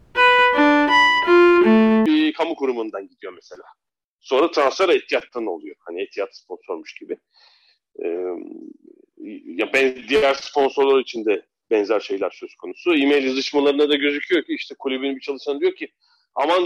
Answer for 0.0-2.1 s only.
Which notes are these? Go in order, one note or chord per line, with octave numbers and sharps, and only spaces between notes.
B4
D4
B5
F4
A3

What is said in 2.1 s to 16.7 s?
bir kamu kurumundan gidiyor mesela. Sonra transfer Etihad'tan oluyor. Hani Etihad sponsormuş gibi. Ee, ya ben diğer sponsorlar için de benzer şeyler söz konusu. E-mail yazışmalarında da gözüküyor ki işte kulübün bir çalışanı diyor ki aman